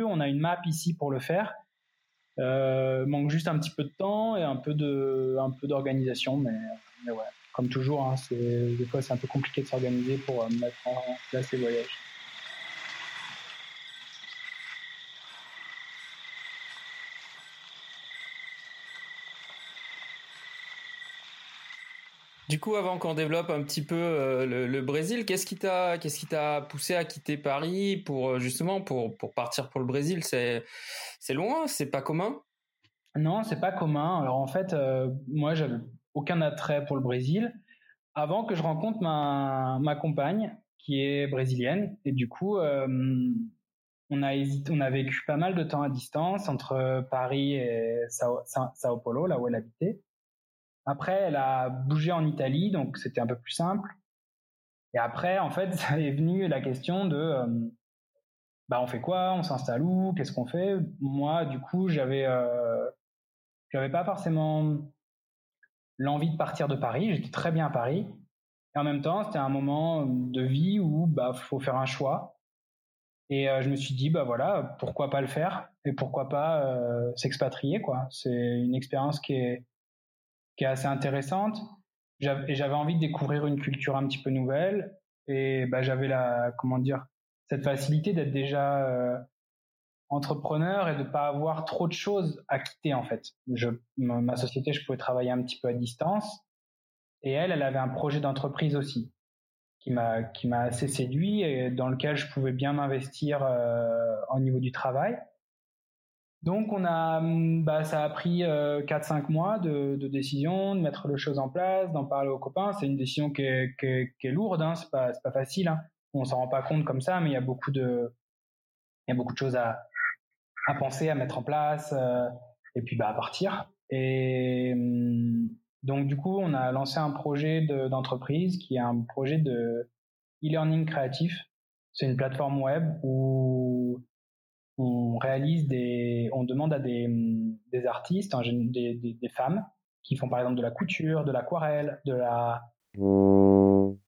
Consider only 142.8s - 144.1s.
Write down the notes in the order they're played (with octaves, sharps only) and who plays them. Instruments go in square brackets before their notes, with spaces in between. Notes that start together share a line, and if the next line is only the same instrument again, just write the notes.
[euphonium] G2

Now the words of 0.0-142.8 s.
On a une map ici pour le faire. Euh, manque juste un petit peu de temps et un peu de un peu d'organisation, mais, mais ouais, comme toujours, hein, c'est des fois c'est un peu compliqué de s'organiser pour euh, mettre en place les voyages. Du coup, avant qu'on développe un petit peu euh, le, le Brésil, qu'est-ce qui t'a, qu'est-ce qui t'a poussé à quitter Paris pour euh, justement pour pour partir pour le Brésil? C'est c'est loin, c'est pas commun? Non, c'est pas commun. Alors en fait, euh, moi, j'avais aucun attrait pour le Brésil avant que je rencontre ma ma compagne qui est brésilienne et du coup, euh, on a hésité, on a vécu pas mal de temps à distance entre Paris et Sao, Paulo, là où elle habitait. Après, elle a bougé en Italie, donc c'était un peu plus simple. Et après, en fait, ça est venu la question de, euh, bah, on fait quoi? On s'installe où? Qu'est-ce qu'on fait? Moi, du coup, j'avais, euh, j'avais pas forcément l'envie de partir de Paris. J'étais très bien à Paris. Et en même temps, c'était un moment de vie où, bah, faut faire un choix. Et euh, je me suis dit, bah voilà, pourquoi pas le faire et pourquoi pas euh, s'expatrier, quoi. C'est une expérience qui est qui est assez intéressante. J'avais j'avais envie de découvrir une culture un petit peu nouvelle et bah, j'avais la comment dire cette facilité d'être déjà euh, entrepreneur et de pas avoir trop de choses à quitter en fait. Je, ma société, je pouvais travailler un petit peu à distance et elle, elle avait un projet d'entreprise aussi qui m'a qui m'a assez séduit et dans lequel je pouvais bien m'investir euh, au niveau du travail. Donc on a, bah, ça a pris euh, 4-5 mois de, de décision, de mettre les choses en place, d'en parler aux copains. C'est une décision qui est, qui est, qui est lourde, hein. c'est pas, c'est pas facile. Hein. On s'en rend pas compte comme ça, mais il y a beaucoup de, il y a beaucoup de choses à, à penser, à mettre en place, euh, et puis bah à partir. Et hum, donc du coup, on a lancé un projet de- d'entreprise qui est un projet de e-learning créatif. C'est une plateforme web où on réalise des, on demande à des, hum, des artistes, des, des, des femmes qui font par exemple de la couture, de l'aquarelle, de la,